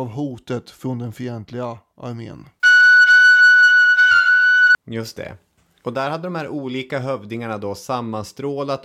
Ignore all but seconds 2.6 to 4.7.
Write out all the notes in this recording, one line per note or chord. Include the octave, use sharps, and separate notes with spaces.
F#6
F#6
F#6
F6
F#6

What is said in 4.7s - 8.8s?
Just det. Och där hade de här olika hövdingarna då sammanstrålat